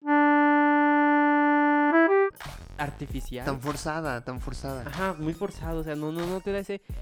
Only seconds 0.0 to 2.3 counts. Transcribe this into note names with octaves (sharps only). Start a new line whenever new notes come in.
D4
E4
G4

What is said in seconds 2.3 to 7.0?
artificial. Tan forzada, tan forzada. Ajá, muy forzado, o sea, no, no, no te da ese